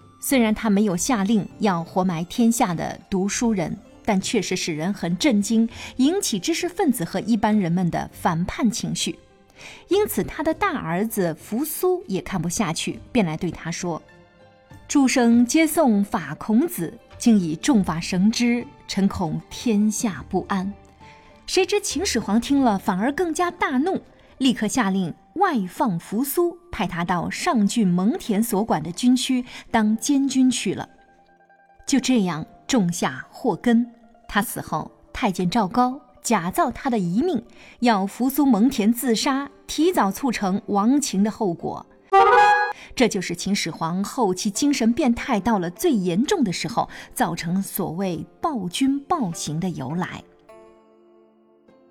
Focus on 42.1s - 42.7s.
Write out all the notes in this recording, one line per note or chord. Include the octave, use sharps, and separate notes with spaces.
G4
A#4
G#4
B4
G#5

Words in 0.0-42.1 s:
虽然他没有下令要活埋天下的读书人，但确实使人很震惊，引起知识分子和一般人们的反叛情绪。因此，他的大儿子扶苏也看不下去，便来对他说。诸生皆颂法孔子，竟以重法绳之，臣恐天下不安。谁知秦始皇听了，反而更加大怒，立刻下令外放扶苏，派他到上郡蒙恬所管的军区当监军去了。就这样种下祸根。他死后，太监赵高假造他的遗命，要扶苏蒙恬自杀，提早促成亡秦的后果。